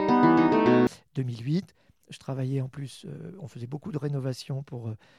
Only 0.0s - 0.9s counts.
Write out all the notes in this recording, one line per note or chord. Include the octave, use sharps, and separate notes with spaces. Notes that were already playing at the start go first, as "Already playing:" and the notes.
Already playing: G3 D#4
B3
E3
D#4
A3
B2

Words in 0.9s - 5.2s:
2008, je travaillais en plus, euh, on faisait beaucoup de rénovations pour euh,